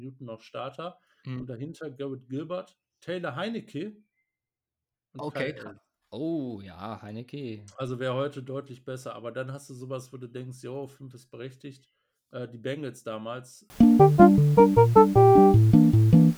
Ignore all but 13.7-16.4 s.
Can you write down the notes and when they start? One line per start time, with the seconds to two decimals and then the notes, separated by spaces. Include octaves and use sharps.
13.80 A#3 D4
13.99 D3 G4
14.19 G3 D4 F4
14.38 D3
14.57 G3 D4 A#4
14.77 A#2 A#4
14.96 G3 D4 A4
15.15 A#2 G4
15.35 G3 D4
15.54 A2
15.73 E3 A#3 D4
15.93 A2
16.13 E3 A#3 D4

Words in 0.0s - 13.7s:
Newton noch Starter. Und Hm. dahinter Garrett Gilbert, Taylor Heinecke. und Okay. Oh, ja, Heineke. Also wäre heute deutlich besser. Aber dann hast du sowas, wo du denkst, jo, 5 ist berechtigt. Äh, die Bengals damals